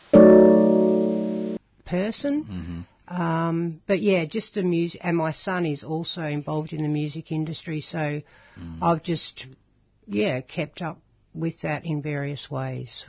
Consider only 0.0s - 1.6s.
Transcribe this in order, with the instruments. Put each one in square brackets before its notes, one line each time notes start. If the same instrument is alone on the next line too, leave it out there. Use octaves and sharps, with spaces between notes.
[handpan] F#3 A3 D#4 A4 C#5 D5